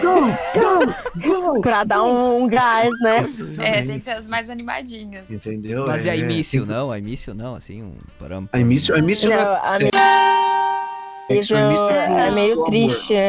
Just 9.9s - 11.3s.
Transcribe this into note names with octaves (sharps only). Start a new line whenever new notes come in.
G4 G5 A#5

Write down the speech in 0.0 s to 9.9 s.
Go! Go! Pra dar um, um gás, né? É, tem que ser as mais animadinhas. Entendeu? Mas e é, a início, tem- não? A início não, assim, um param. A Não, não é sexo, a início